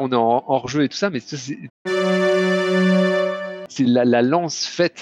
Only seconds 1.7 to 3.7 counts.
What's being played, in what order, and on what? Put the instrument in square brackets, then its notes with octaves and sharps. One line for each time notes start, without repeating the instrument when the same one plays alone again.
[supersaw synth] F#3 D5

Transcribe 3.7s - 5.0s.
la, la lance faite